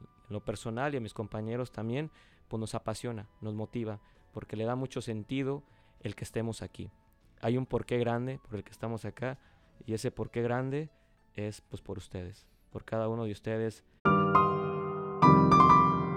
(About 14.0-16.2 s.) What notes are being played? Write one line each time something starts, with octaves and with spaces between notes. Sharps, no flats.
G2 D#3 G3 D6 F6
C6 D#6
F2 C3 D#3 G3 B5 D6
D6
C6
B5 D6